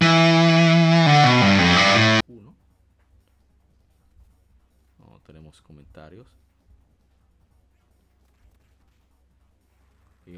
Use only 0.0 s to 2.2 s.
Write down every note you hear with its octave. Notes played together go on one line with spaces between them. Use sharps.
E3
D3
B2
G2
F2
G2
A2